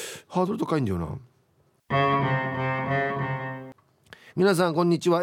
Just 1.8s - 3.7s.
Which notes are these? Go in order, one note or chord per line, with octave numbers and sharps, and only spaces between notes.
C#3
C3
C3
C#3
C3